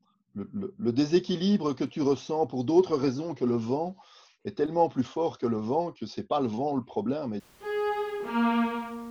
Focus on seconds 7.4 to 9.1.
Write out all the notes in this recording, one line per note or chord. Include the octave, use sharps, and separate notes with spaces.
G#4
A#3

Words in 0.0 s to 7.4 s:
Le, déséquilibre que tu ressens pour d'autres raisons que le vent est tellement plus fort que le vent que c'est pas le vent le problème et